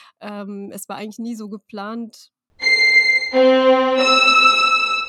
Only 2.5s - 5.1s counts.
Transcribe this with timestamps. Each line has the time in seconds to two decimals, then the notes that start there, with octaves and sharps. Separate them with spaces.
2.62 C7
3.35 C4
4.01 E6